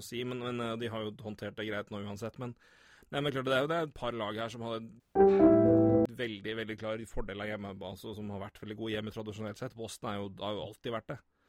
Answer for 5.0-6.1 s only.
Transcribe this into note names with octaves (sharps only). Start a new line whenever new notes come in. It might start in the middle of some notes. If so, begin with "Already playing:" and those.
G3 G4 G5
A2 E4 E5
A2 B4
A2 B4